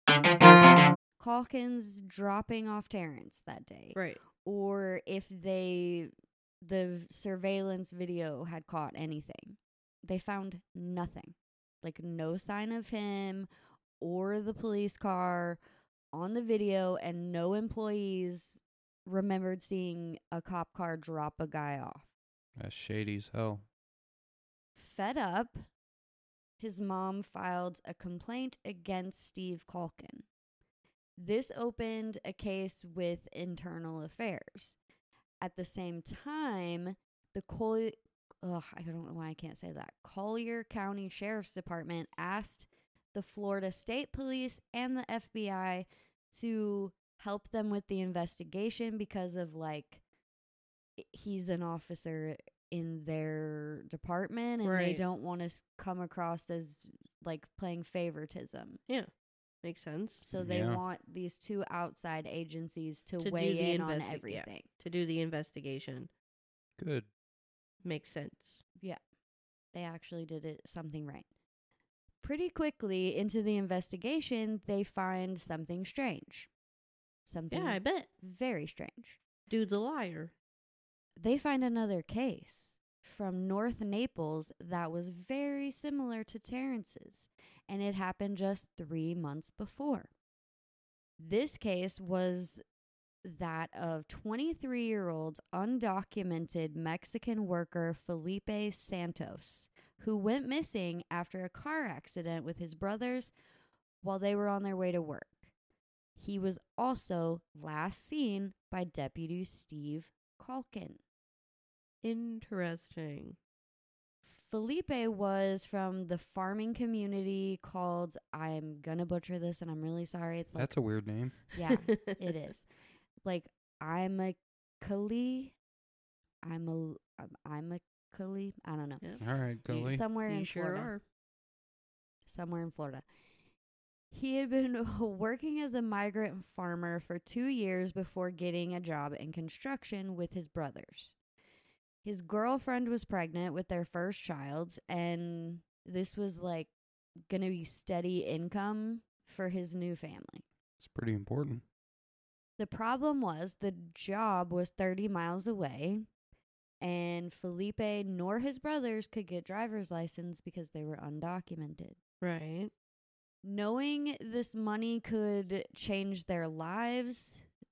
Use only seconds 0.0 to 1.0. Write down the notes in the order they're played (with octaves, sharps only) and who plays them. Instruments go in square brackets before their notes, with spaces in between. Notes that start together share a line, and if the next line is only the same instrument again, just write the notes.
[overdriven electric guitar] D3
F3
[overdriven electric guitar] D#3 [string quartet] F3 F4
[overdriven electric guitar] C3
D3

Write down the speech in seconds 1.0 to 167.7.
Calkins dropping off Terrance that day. Right. or if they the surveillance video had caught anything. They found nothing. Like no sign of him or the police car on the video and no employees remembered seeing a cop car drop a guy off. That's shady as hell. Fed up, his mom filed a complaint against Steve Calkin. This opened a case with internal affairs. At the same time, the Col- ugh, I don't know why I can't say that. Collier County Sheriff's Department asked the Florida State Police and the FBI to help them with the investigation because of like he's an officer in their department and they don't want to come across as like playing favoritism. Yeah. Makes sense. So they Yeah. want these two outside agencies to, To weigh the in on investi- yeah. everything. To do the investigation. Good. Makes sense. Yeah. They actually did it something right. Pretty quickly into the investigation, they find something strange. Something Yeah, I bet. very strange. Dude's a liar. They find another case from North Naples that was very similar to Terrance's, and it happened just three months before. This case was that of 23 year old undocumented Mexican worker Felipe Santos, who went missing after a car accident with his brothers while they were on their way to work. He was also last seen by Deputy Steve Calkin. Interesting. Felipe was from the farming community called I'm gonna butcher this and I'm really sorry. It's like That's a weird name. yeah, it is. Like I'm a Kali. I'm a I'm- I'm a Kali. I don't know. All right, You- Gully. Somewhere you in sure Florida. are. Somewhere in Florida. He had been working as a migrant farmer for two years before getting a job in construction with his brothers. His girlfriend was pregnant with their first child, and this was like going to be steady income for his new family. It's pretty important. The problem was the job was 30 miles away, and Felipe nor his brothers could get driver's license because they were undocumented. Right. Knowing this money could change their lives,